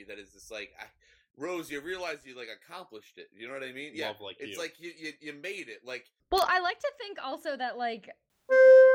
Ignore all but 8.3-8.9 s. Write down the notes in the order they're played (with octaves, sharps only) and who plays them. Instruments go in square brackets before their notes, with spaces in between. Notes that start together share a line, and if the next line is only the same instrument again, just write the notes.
[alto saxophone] C5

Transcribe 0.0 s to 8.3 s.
That it's just like, I, Rose, you realize you like accomplished it. You know what I mean? Yeah. Love like It's you. like you, you you made it. Like Well, I like to think also that like